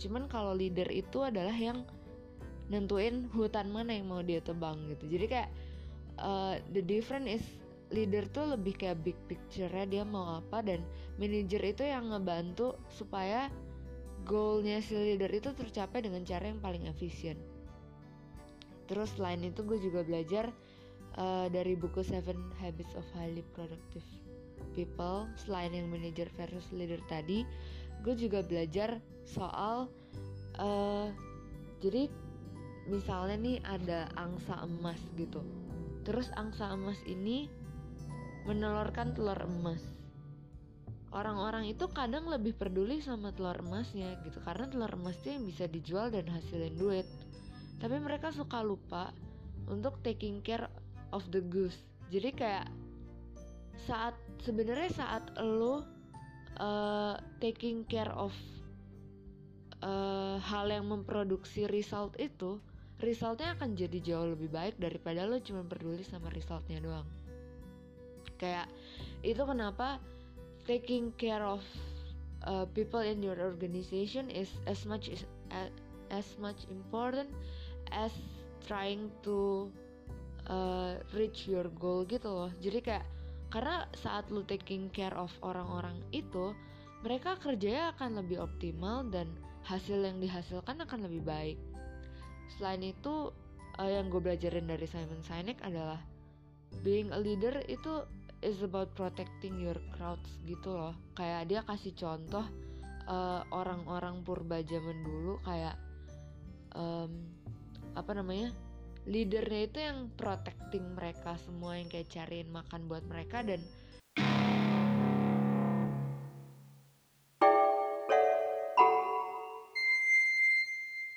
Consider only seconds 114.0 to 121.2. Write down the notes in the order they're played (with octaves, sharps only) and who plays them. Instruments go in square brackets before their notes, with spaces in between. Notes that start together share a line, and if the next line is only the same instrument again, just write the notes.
[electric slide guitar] C#3 G#3 D#4
[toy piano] E4 G#4 D5 E5 G5
A4 C#5 D5 E5 F#5
G4 A4 F#5 A#5 B5
[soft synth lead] C7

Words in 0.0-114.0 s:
Cuman kalau leader itu adalah yang nentuin hutan mana yang mau dia tebang gitu. Jadi kayak uh, the difference is leader tuh lebih kayak big picture-nya dia mau apa dan manager itu yang ngebantu supaya goalnya si leader itu tercapai dengan cara yang paling efisien terus selain itu gue juga belajar uh, dari buku Seven Habits of Highly Productive People selain yang manager versus leader tadi gue juga belajar soal uh, jadi misalnya nih ada angsa emas gitu. Terus angsa emas ini menelurkan telur emas. Orang-orang itu kadang lebih peduli sama telur emasnya gitu karena telur emasnya yang bisa dijual dan hasilin duit tapi mereka suka lupa untuk taking care of the goose. Jadi kayak saat sebenarnya saat lo uh, taking care of uh, hal yang memproduksi result itu resultnya akan jadi jauh lebih baik daripada lo cuma peduli sama resultnya doang. Kayak itu kenapa taking care of uh, people in your organization is as much as, as much important as trying to uh, reach your goal gitu loh. Jadi kayak karena saat lu taking care of orang-orang itu mereka kerjanya akan lebih optimal dan hasil yang dihasilkan akan lebih baik. Selain itu uh, yang gue belajarin dari Simon Sinek adalah being a leader itu is about protecting your crowds gitu loh. Kayak dia kasih contoh orang eh, orang-orang purba zaman dulu kayak um, apa namanya leadernya itu yang protecting mereka semua yang kayak cariin makan buat mereka dan